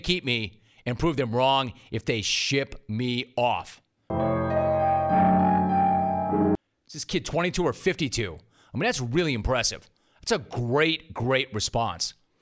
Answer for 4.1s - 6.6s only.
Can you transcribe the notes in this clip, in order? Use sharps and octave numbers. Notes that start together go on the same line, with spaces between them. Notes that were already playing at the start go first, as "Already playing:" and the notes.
Already playing: F2 C3 E3 A3 C5
C#5
D#5
G5
F#2 D3 F#3 A3 G5
G#5
G5
F#2 D#3 G#3